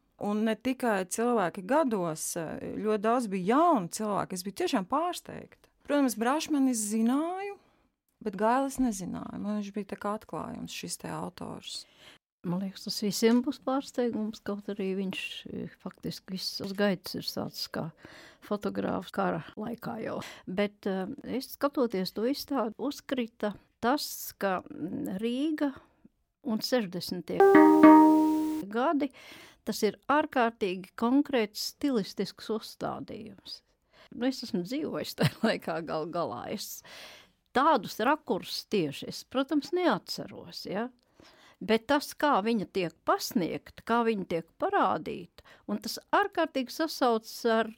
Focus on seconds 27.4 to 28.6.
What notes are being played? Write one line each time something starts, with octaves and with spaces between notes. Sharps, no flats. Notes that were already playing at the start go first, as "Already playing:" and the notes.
Already playing: G4
D#4
D#4